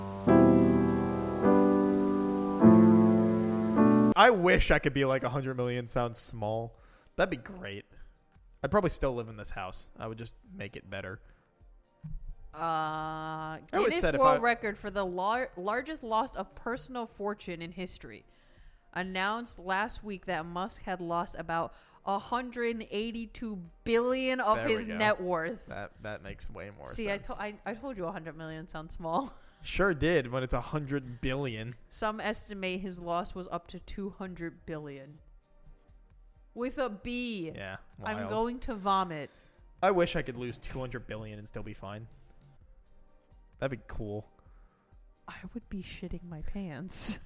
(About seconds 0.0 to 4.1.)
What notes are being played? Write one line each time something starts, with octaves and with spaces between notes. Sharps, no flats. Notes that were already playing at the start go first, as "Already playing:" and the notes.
Already playing: G2
E2 B2 G3 C4 E4
G3 B3 D4
A2 F3 A3 E4
B2 A3 D4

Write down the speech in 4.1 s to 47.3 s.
I wish I could be like 100 million sounds small. That'd be great. I'd probably still live in this house. I would just make it better. Uh, always Guinness said if World I- Record for the lar- largest loss of personal fortune in history announced last week that Musk had lost about 182 billion of There we his go. net worth. That that makes way more See, I, sense. to- I, I told you 100 million sounds small. sure did when it's a hundred billion. Some estimate his loss was up to 200 billion. With a B. Yeah, I'm wild. going to vomit. I wish I could lose two hundred billion and still be fine. That'd be cool. I would be shitting my pants.